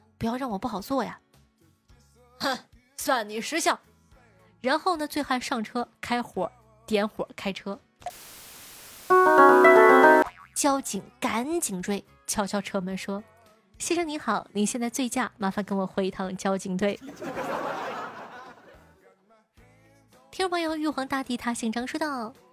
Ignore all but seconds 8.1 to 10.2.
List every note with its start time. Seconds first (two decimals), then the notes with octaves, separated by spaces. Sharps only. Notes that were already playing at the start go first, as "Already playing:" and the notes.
9.10 F#4
9.26 D#4
9.38 C#4
9.49 B3
9.64 E5
9.76 A4
9.89 C4
10.03 D#4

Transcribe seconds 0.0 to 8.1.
不要让我不好做呀。哼，算你识相。然后呢，醉汉上车开火，点火开车，